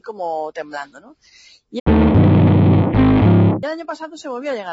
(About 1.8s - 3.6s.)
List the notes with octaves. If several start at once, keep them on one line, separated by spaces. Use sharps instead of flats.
D#2 D#3 A3
G2 B2 D#3 F#3
G#1 C4
G#2 F3